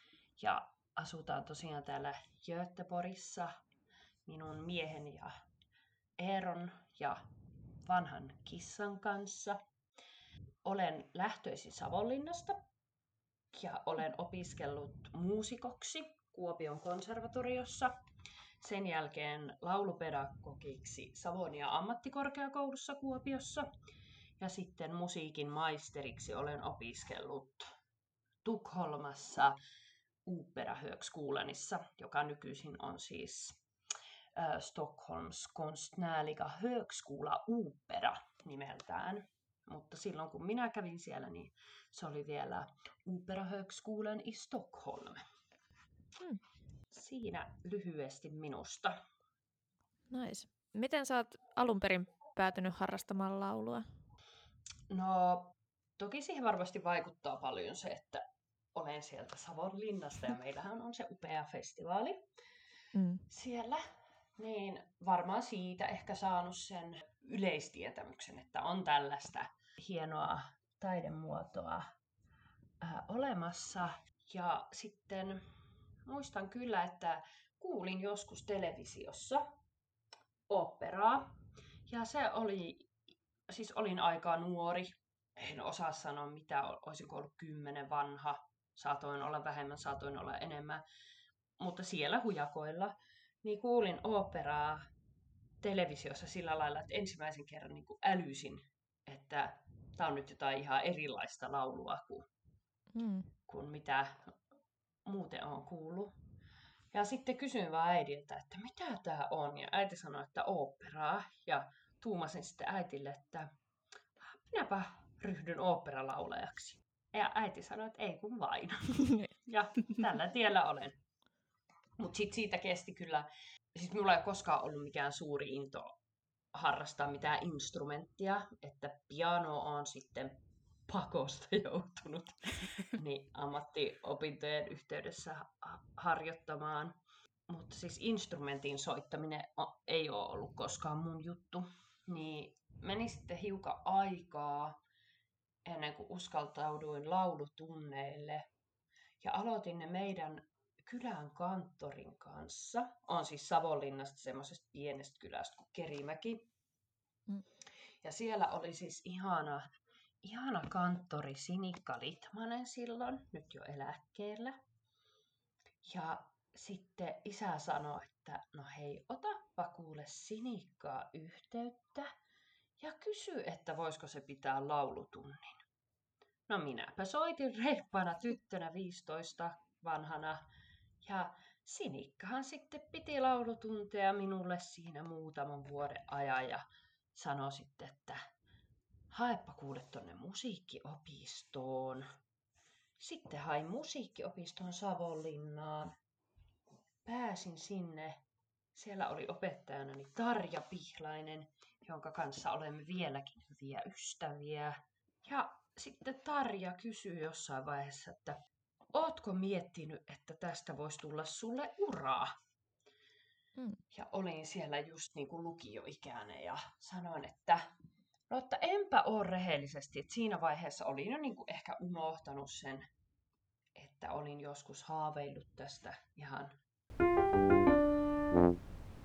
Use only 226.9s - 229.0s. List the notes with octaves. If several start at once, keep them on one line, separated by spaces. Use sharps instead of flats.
F4
G4
G2 G4
F4
D4
F2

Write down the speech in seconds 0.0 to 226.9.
Ja asutaan tosiaan täällä Göteborgissa minun miehen ja Eeron ja vanhan kissan kanssa. Olen lähtöisin Savonlinnasta ja olen opiskellut muusikoksi Kuopion konservatoriossa. Sen jälkeen laulupedagogiksi Savonia ammattikorkeakoulussa Kuopiossa. Ja sitten musiikin maisteriksi olen opiskellut Tukholmassa Opera Högskolanissa, joka nykyisin on siis äh, Stockholms konstnärliga högskola Opera nimeltään. Mutta silloin kun minä kävin siellä, niin se oli vielä Opera Högskolan i Stockholm. Hmm. Siinä lyhyesti minusta. Nice. Miten sä oot alun perin päätynyt harrastamaan laulua? No, toki siihen varmasti vaikuttaa paljon se, että olen sieltä Savonlinnasta ja meillähän on se upea festivaali Mm. siellä. Niin varmaan siitä ehkä saanut sen yleistietämyksen, että on tällaista hienoa taidemuotoa ää, olemassa. Ja sitten muistan kyllä, että kuulin joskus televisiossa operaa. Ja se oli, siis olin aika nuori. En osaa sanoa mitä, olisiko ollut kymmenen vanha. Saatoin olla vähemmän, saatoin olla enemmän. Mutta siellä hujakoilla, niin kuulin operaa televisiossa sillä lailla, että ensimmäisen kerran niin kuin älysin, että tämä on nyt jotain ihan erilaista laulua kuin, Mm. kuin mitä muuten on kuullut. Ja sitten kysyin vaan äidiltä, että mitä tämä on. Ja äiti sanoi, että oopperaa. Ja tuumasin sitten äitille, että minäpä ryhdyn oopperalaulajaksi. Ja äiti sanoi, että ei kun vain. ja tällä tiellä olen. Mutta sitten siitä kesti kyllä, siis minulla ei koskaan ollut mikään suuri into harrastaa mitään instrumenttia, että piano on sitten pakosta joutunut niin ammattiopintojen yhteydessä ha- harjoittamaan. Mutta siis instrumentin soittaminen ei ole ollut koskaan mun juttu. Niin meni sitten hiukan aikaa ennen kuin uskaltauduin laulutunneille. Ja aloitin ne meidän kylän kanttorin kanssa. On siis Savonlinnasta semmoisesta pienestä kylästä kuin Kerimäki. Mm. Ja siellä oli siis ihana, ihana kanttori Sinikka Litmanen silloin, nyt jo eläkkeellä. Ja sitten isä sanoi, että no hei, otappa kuule Sinikkaa yhteyttä ja kysy, että voisiko se pitää laulutunnin. No minäpä soitin reippaana tyttönä 15 vanhana ja Sinikkahan sitten piti laulutunteja minulle siinä muutaman vuoden ajan ja sanoi sitten, että haepa kuule tonne musiikkiopistoon. Sitten hain musiikkiopistoon Savonlinnaan. Pääsin sinne. Siellä oli opettajana Tarja Pihlainen, jonka kanssa olemme vieläkin hyviä ystäviä. Ja sitten Tarja kysyi jossain vaiheessa, että ootko miettinyt, että tästä voisi tulla sulle uraa? Mm. Ja olin siellä just niin kuin lukioikäinen ja sanoin, että no että enpä ole rehellisesti. Että siinä vaiheessa olin jo niin kuin ehkä unohtanut sen, että olin joskus haaveillut tästä ihan